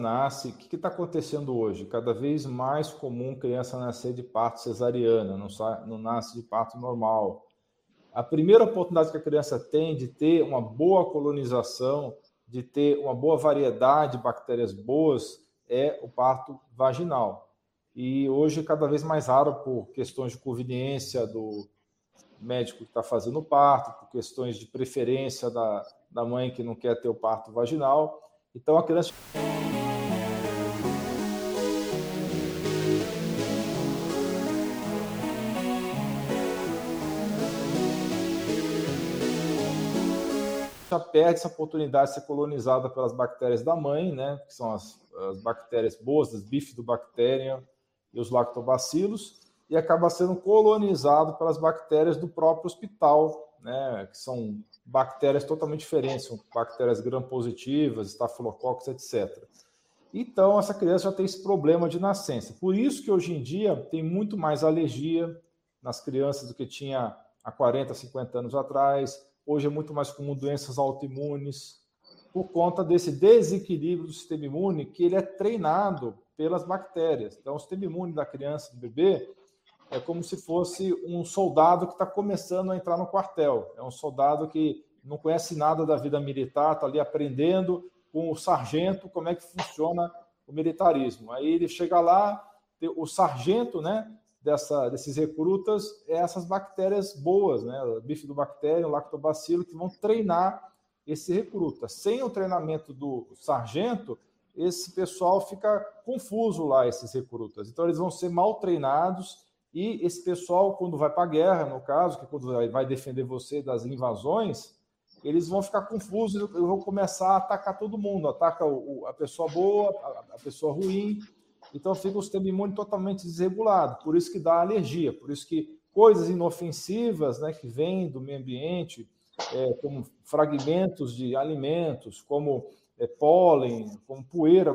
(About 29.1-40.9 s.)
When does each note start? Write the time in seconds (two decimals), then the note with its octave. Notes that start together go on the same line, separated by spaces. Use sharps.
29.34 D#3 G#3 C#4 E4 A4
29.71 B2 G#3 C#4 G#4
30.08 A2 F#3 A3 E4 A4
30.44 A2 G#3 D#4 G#4
30.81 F#2 C#3 G#3 B3 F#4
31.18 G#3 D#4 F#4
31.54 G#3 D#4 G#4 B4
31.91 D#2 D#3 F#3
32.27 E2 D#3 F#3
32.63 G#2 D#3 G#3 D#4 F#4
33.00 F#2 E3 A3
33.37 A2 E3 G#3 C#4 E4
33.72 F#2 C#3 E3 G#3
34.09 A2 F#3 C#4 G#4
34.46 B2 G#3 D#4
34.82 A2 E3 G#3
35.19 B2 A3 D#4
35.55 F#3 B3 F#4 C#5
35.92 D#2 C#3 G#3
36.28 F#3 A3 C#4 F#4 B4
36.65 A2 E3 B3
37.01 D#2 D#3 G#3
37.37 C#3 E3 A3 C#4 E4
37.74 D#3 F#3 B3 D#4 F#4
38.11 A2 F#3 C#4 E4
38.47 E3 A3 D#4 G#4
38.84 F#2 C#3 E3 B3
39.21 E3 B3 D#4 F#4 A4
39.58 G#2 D#3 G#3 C#4 G#4
39.93 F#3 A3 C#4 E4
40.29 G#3 C#4 G#4 C#5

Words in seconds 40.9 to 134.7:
já perde essa oportunidade de ser colonizada pelas bactérias da mãe, né, que são as, as bactérias boas, as bifidobacterium e os lactobacilos, e acaba sendo colonizado pelas bactérias do próprio hospital, né, que são bactérias totalmente diferentes, são bactérias gram-positivas, estafilococcus, etc. Então, essa criança já tem esse problema de nascença. Por isso que hoje em dia tem muito mais alergia nas crianças do que tinha há 40, 50 anos atrás. Hoje é muito mais comum doenças autoimunes, por conta desse desequilíbrio do sistema imune que ele é treinado pelas bactérias. Então, o sistema imune da criança, do bebê, é como se fosse um soldado que está começando a entrar no quartel. É um soldado que não conhece nada da vida militar, está ali aprendendo com o sargento como é que funciona o militarismo. Aí ele chega lá, o sargento, né, dessa, desses recrutas é essas bactérias boas, né, bifidobactéria, lactobacilo, que vão treinar esse recruta. Sem o treinamento do sargento, esse pessoal fica confuso lá, esses recrutas. Então eles vão ser mal treinados e esse pessoal, quando vai para a guerra, no caso, que quando vai defender você das invasões, eles vão ficar confusos e vão começar a atacar todo mundo. Ataca o, a pessoa boa, a, pessoa ruim. Então fica o sistema imune totalmente desregulado. Por isso que dá alergia. Por isso que coisas inofensivas né, que vêm do meio ambiente, é, como fragmentos de alimentos, como é, pólen, como poeira,